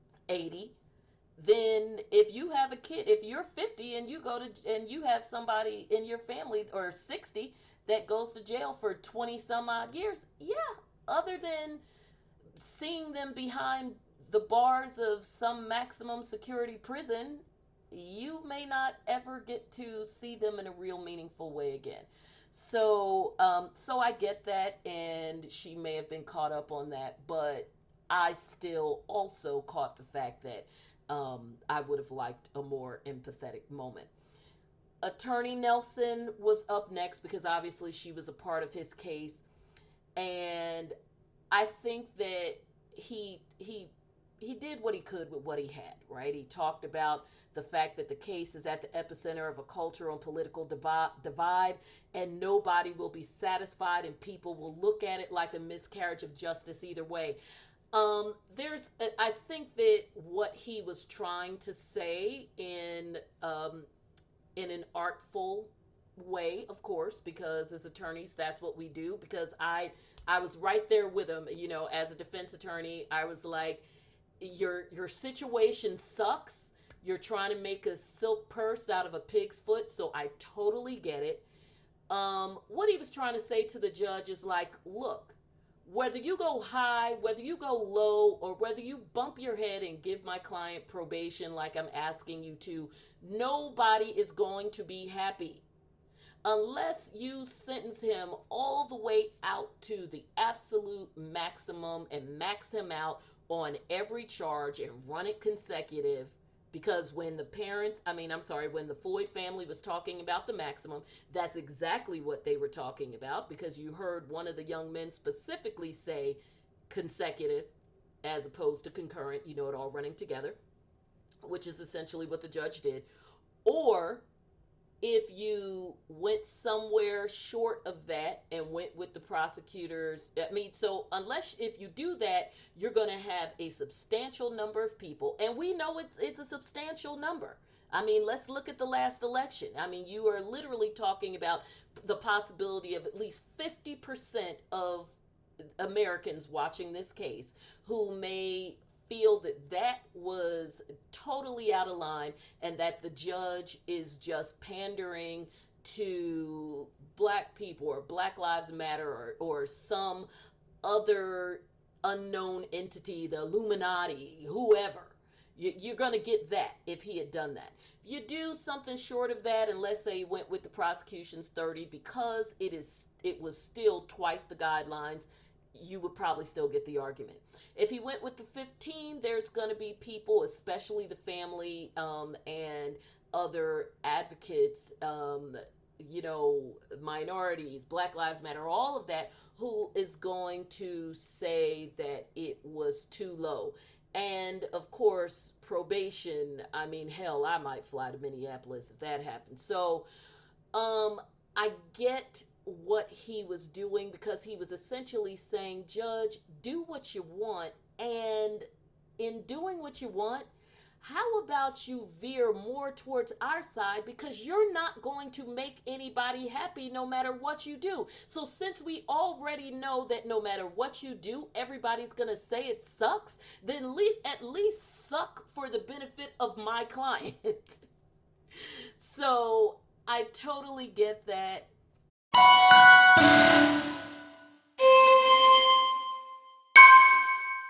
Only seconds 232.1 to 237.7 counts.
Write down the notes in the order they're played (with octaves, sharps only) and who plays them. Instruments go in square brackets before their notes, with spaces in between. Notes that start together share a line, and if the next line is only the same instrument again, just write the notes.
[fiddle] F#5 C#6 [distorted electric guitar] B5
[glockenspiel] F#6
[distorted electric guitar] D4 E4
[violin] C5
C6
[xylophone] C6 G6 C#7